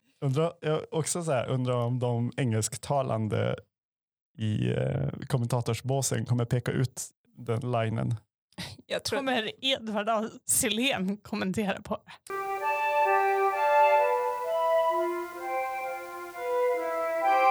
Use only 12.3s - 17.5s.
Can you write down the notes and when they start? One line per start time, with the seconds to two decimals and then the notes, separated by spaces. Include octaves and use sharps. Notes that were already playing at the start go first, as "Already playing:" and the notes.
Already playing: G4
12.58 D5 A5
13.04 G4
13.50 D5 F5 A5
13.97 B4
14.44 E5 B5
14.90 F4
15.36 C5 G5
15.83 F4
16.30 B4 F5
16.76 E4
17.22 G4 C5 G5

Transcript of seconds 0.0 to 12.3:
Undrar, jag också så här, undrar om de engelsktalande i eh, kommentatorsbåsen kommer peka ut den linen. Jag tror, Kommer Edvard af Sillén kommentera på det?